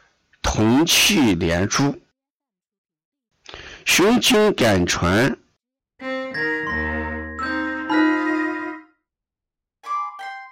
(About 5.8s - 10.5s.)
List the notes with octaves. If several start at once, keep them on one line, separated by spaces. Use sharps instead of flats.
C4
D#3 A#4 G#6 A#6
D#2 C6 A#6
C4 D#4 E6 G6
D#4 F4 C5 D#5 B5 F6 B6
G#5 B5 C6 D6
G5 B5 C6